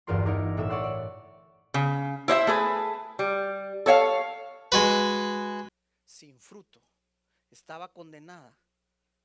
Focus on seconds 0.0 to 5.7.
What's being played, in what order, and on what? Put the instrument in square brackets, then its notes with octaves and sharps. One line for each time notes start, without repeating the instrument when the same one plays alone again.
[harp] G1 E2 G2 F4 A#4 C6
D#4 E4 A#4 D6
B1 A2 E5 E6
C#5 D5 F#5 C6
D5
[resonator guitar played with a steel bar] C#3
E4 C5 D#5 E5
A3 G#4 B4
G3
A4 C#5 E5 F5
[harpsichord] G#3 F#4 B4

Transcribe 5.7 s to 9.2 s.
sin fruto. Estaba condenada